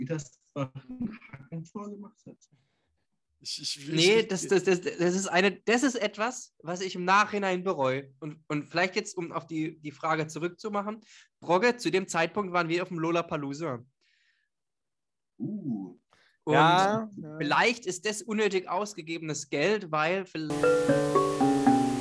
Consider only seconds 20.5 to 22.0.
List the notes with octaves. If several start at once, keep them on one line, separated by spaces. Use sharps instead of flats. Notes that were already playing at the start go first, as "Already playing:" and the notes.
Already playing: D3 E3
B4
D3 C#5
G4
C#3 C#4
B2 C#4